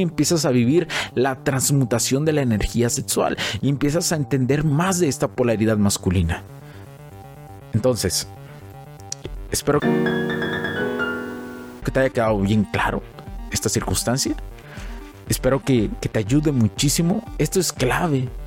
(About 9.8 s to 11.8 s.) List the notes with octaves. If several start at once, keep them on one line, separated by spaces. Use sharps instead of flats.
D#3 F#3 A#3 A6
G#6
A6
G#6
A6
G#6
B2 G#3 B3 F#6
F6